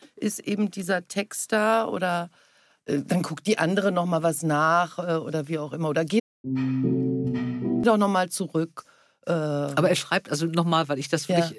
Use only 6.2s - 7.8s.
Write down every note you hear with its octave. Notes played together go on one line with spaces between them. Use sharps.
C3
F#3 A3
B2
G3 B3 E4